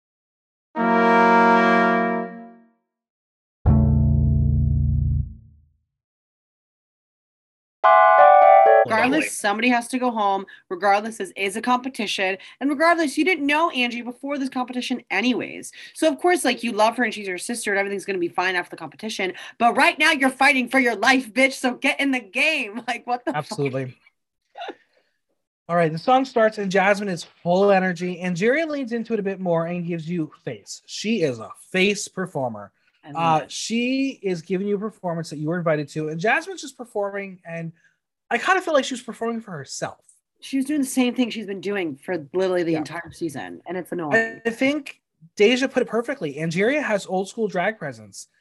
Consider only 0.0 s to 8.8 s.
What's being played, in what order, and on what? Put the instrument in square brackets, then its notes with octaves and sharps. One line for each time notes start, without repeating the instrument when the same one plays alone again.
[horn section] F#3 A#3 E4 A#4
[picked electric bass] A1 D#2 C#3 A3
[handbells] E5 F#5 G#5 C6 D6 F#6
D5 F#5 G5 D6
E5 G5
A4 C#5 D5